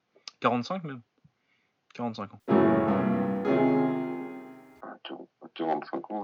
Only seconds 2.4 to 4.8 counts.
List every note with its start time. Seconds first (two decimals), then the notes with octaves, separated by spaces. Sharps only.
2.48 F#2 A2 C#3 E3 F#3 A#3
2.88 C2 G2 A#2
3.45 C3 D#3 C#4 F4 G#4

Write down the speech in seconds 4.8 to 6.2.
à 40 à 45 ans.